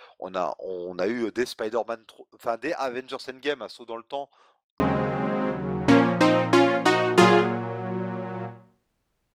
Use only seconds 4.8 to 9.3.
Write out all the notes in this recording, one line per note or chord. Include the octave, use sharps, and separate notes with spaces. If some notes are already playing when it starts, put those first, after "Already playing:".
Already playing: D#2 C#3 F#3 G#3 C4
A#2 F3 A#3 C#4
C4 D#4
C#4 F4
D#4 F#4
A#2 F#3 F4 G#4